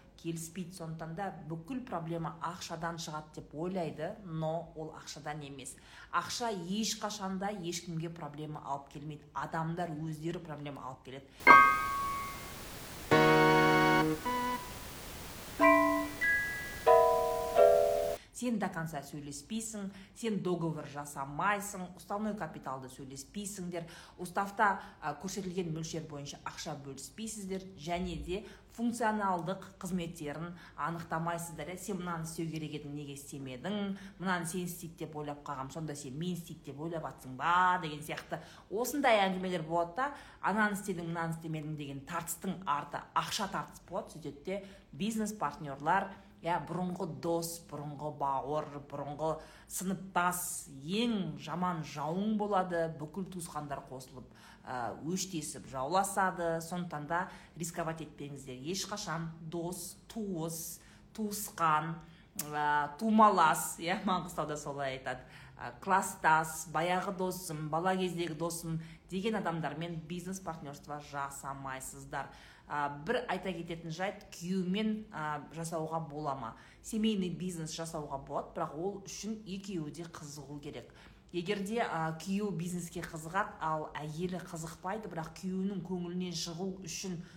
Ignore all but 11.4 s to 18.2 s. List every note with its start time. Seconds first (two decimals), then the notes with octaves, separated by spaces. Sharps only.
11.47 C#6 D#6 G6 C7
13.11 D#3 A#3 F#4 C#5
14.26 B3
15.59 D4 E5 B5 C6 B6 D7
16.21 G#6 B6
16.86 A#4 D#5 E5 F#5 B5
17.56 G#4 B4 D5 E5 F5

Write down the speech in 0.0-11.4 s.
келіспейді. Сондықтан да бүкіл проблема ақшадан шығады деп ойлайды но ол ақшадан емес. Ақша ешқашанда ешкімге проблема алып келмейді. Адамдар өздері проблема алып келеді.